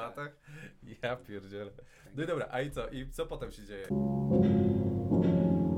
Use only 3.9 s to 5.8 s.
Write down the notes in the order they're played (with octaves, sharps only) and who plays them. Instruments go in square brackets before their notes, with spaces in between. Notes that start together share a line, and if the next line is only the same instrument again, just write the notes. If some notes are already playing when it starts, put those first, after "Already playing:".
Already playing: [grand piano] C#2 C#3 F#3
G#1 F#2 F3 C4 F#4
F1 F2 D#3 F#3 C#4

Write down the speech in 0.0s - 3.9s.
latach? Ja pierdzielę. Tak. No i dobra, a i co? I co potem się dzieje?